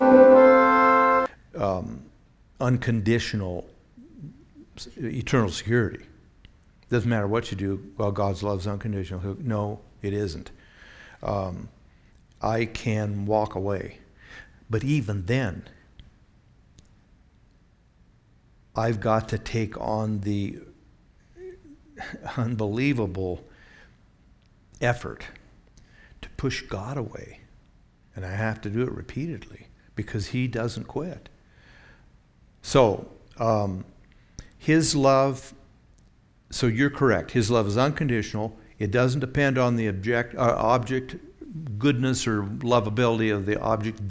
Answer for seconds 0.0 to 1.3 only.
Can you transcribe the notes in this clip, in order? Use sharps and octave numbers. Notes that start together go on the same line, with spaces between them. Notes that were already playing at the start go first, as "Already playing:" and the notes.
Already playing: A3 C4 D4 G4 B4
C4
F4 A4 C5